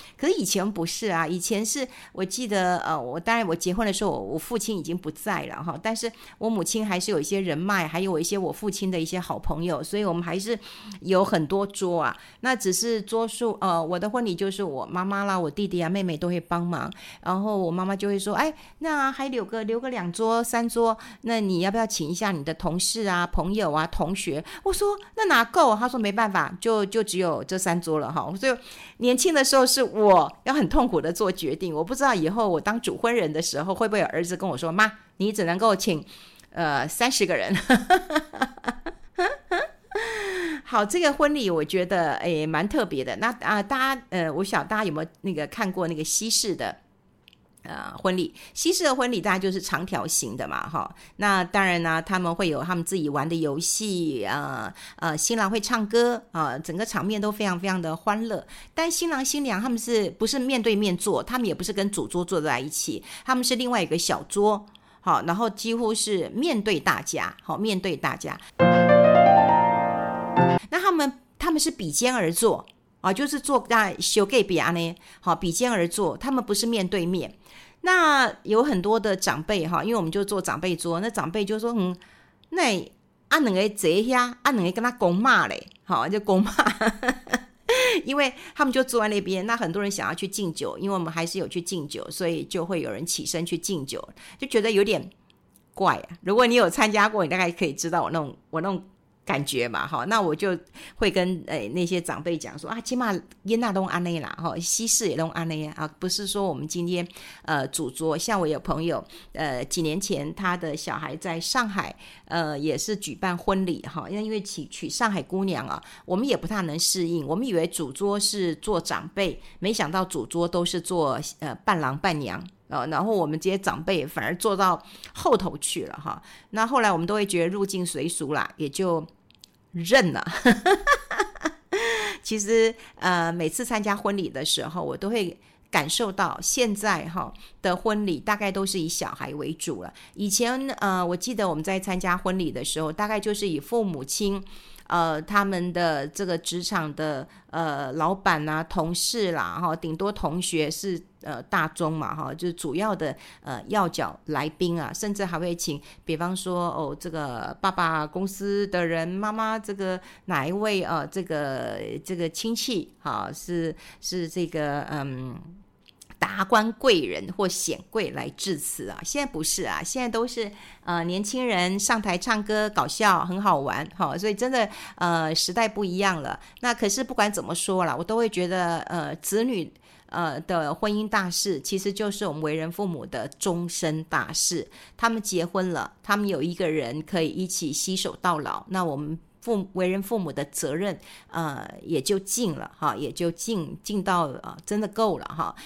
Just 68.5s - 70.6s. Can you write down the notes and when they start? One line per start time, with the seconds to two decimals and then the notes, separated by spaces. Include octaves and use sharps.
68.59 A#2 F3 C5
68.74 C5
68.89 D5
69.04 D#5
69.15 F5
69.26 G5
69.37 A5
69.49 A#5
70.37 C3 F3 A5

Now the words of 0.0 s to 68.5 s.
可是以前不是啊，以前是我记得，呃，我当然我结婚的时候，我父亲已经不在了哈，但是我母亲还是有一些人脉，还有一些我父亲的一些好朋友，所以我们还是有很多桌啊。那只是桌数，呃，我的婚礼就是我妈妈啦，我弟弟啊、妹妹都会帮忙，然后我妈妈就会说，哎，那还留个留个两桌、三桌。那你要不要请一下你的同事啊、朋友啊、同学？我说那哪够？他说没办法，就就只有这三桌了哈。所以年轻的时候是我要很痛苦的做决决定。我不知道以后我当主婚人的时候会不会有儿子跟我说：“妈，你只能够请呃三十个人。”好，这个婚礼我觉得诶蛮特别的。那啊，大家呃，我想大家有没有那个看过那个西式的？呃，婚礼西式的婚礼大概就是长条形的嘛，哈。那当然呢，他们会有他们自己玩的游戏，呃呃，新郎会唱歌啊，整个场面都非常非常的欢乐。但新郎新娘他们是不是面对面坐？他们也不是跟主桌坐在一起，他们是另外一个小桌，好，然后几乎是面对大家，好，面对大家。